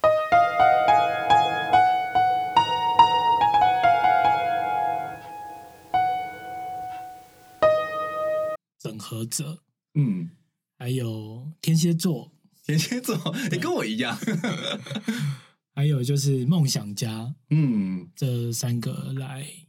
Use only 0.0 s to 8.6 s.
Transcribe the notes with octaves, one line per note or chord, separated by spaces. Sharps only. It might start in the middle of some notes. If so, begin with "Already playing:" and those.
D#5
F5
F#5
G#5
G#5
F#5
F#5
A#5
A#5
G#5
G#5
F#5
F5
F#5
G#5
F#5
D#5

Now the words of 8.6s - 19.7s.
整合者，嗯，还有天蝎座，天蝎座，你跟我一样，还有就是梦想家，嗯，这三个来